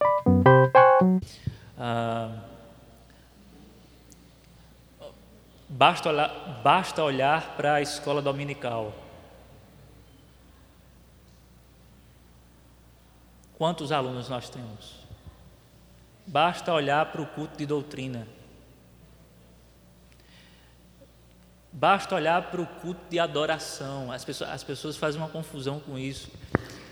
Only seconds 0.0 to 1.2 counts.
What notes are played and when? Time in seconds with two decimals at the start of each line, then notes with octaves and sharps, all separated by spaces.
0.01 D5 B5
0.26 F#2 B3
0.46 C3 G4 C5 B5 G6
0.75 C5 G5 G#5 C#6 F#6
1.01 F#3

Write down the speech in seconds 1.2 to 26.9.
Ah, basta olhar, basta olhar para a escola dominical. Quantos alunos nós temos? Basta olhar para o culto de doutrina. Basta olhar para o culto de adoração. As pessoas, as pessoas fazem uma confusão com isso.